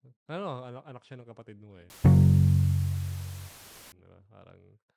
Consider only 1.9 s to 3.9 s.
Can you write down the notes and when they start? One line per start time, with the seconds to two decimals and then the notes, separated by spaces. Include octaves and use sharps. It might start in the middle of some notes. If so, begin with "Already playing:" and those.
2.05 F#2 C#3 F#3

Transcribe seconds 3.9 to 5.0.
Diba? Parang,